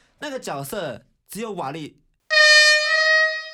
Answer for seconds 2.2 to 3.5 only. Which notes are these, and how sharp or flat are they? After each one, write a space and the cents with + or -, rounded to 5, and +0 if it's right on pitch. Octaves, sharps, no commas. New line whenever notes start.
D#5 -40
D#5 +25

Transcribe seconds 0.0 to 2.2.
那个角色只有瓦力